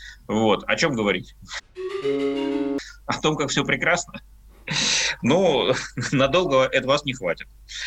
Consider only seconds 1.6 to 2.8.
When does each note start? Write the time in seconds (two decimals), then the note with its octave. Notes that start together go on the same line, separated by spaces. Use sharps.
1.76 F#4
1.89 G4
2.02 C#3 G#4
2.19 G#4
2.35 D#4
2.51 D4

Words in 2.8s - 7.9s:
О том, как все прекрасно? Но надолго это вас не хватит.